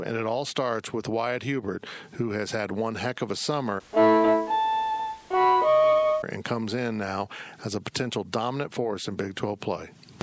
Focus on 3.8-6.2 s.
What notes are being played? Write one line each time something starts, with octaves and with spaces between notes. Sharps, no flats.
A3 E4
A5
F#4 B5
D#5 C#6